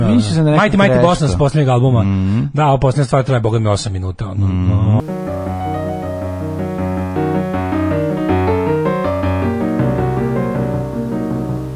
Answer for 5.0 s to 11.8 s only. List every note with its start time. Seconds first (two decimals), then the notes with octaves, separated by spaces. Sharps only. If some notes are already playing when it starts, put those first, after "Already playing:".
Already playing: D#3
5.08 F#3
5.26 F#2 D5
5.46 F#2 F#5
5.60 F#5
5.65 D#3
5.74 D#5
5.84 F#3 F#5
6.02 F#2 D#5
6.21 F#2
6.40 D#3
6.59 F#3
6.78 F#2
6.97 F#2
7.16 D#3 F#4
7.35 F#3
7.53 F#2 F#4
7.72 F#2 D#4
7.91 D#3 D4
8.10 F#3
8.17 D#4
8.29 F#2 F#4
8.47 F#2 A4
8.66 D#3 A#4
8.85 F#3 C5
9.04 F#2 D5
9.23 F#2 D5
9.42 A#2 G4
9.60 F#3 D#4
9.79 C2 D4
9.98 C2 F#4
10.17 A#2 G4
10.36 F#3 C5
10.54 C2 D4
10.74 C2
10.93 A#2
11.12 F#3 D#4
11.31 C2
11.49 C2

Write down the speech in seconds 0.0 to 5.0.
sam da nešto Mighty Mighty greška. Boston s posljednjeg albuma. Mhm. Da, ovo posljednja stvar traje, boga mi, 8 minuta. Ono.